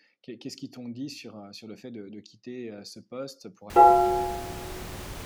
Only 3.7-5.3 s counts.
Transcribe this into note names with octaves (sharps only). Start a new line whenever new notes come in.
F#4 B4 F5 G#5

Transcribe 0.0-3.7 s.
qu'est- qu'est-ce qu'ils t'ont dit sur, sur le fait de, de quitter ce poste pour